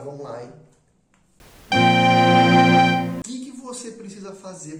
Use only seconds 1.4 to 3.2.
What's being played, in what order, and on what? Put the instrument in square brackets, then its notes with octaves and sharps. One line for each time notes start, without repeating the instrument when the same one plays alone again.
[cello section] A#2 F3 C4 [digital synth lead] G5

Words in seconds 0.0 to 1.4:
vamos lá, hein? O